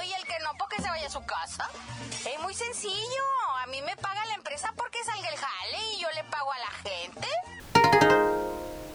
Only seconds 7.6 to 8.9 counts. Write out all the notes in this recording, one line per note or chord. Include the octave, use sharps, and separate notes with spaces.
A#4
F4
G#4
D#4
C5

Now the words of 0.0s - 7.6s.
Y el que no, pues que se vaya a su casa. Es muy sencillo. A mí me paga la empresa porque salga el jale y yo le pago a la gente.